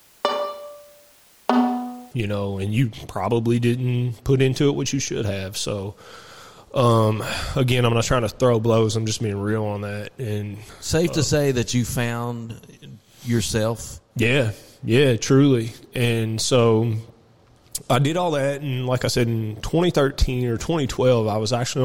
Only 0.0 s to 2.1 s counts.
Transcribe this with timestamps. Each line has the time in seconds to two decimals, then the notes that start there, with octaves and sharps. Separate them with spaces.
0.25 D5
1.49 B3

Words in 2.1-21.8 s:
You know, and you probably didn't put into it what you should have. So um again, I'm not trying to throw blows, I'm just being real on that. And Safe to say that you found yourself. yeah, yeah, truly. And so I did all that, and like I said, in 2013 or 2012, I was actually